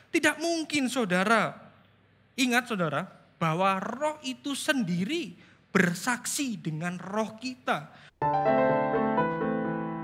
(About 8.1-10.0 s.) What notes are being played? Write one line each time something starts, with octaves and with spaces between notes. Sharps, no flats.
D3 A5
G5
A3 C4 E5
C5
D3
A3 C4 A4
E3 B4
A3 C4
E3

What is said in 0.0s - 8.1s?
Tidak mungkin saudara. Ingat saudara bahwa roh itu sendiri bersaksi dengan roh kita